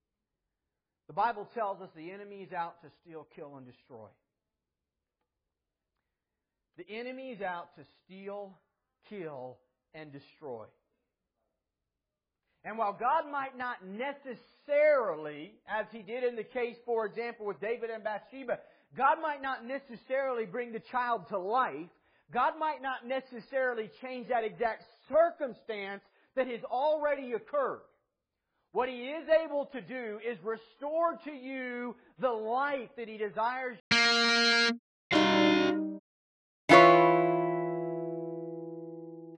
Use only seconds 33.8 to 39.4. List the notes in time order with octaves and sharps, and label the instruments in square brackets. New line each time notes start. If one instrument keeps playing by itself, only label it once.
[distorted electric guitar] A#3
[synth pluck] G3 D#4 [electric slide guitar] F#4 F5
[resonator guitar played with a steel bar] E3 E4 F4 B4 C#5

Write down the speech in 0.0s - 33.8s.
The Bible tells us the enemy is out to steal, kill, and destroy. The enemy is out to steal, kill, and destroy. And while God might not necessarily, as he did in the case, for example, with David and Bathsheba, God might not necessarily bring the child to life, God might not necessarily change that exact circumstance that has already occurred. What He is able to do is restore to you the life that He desires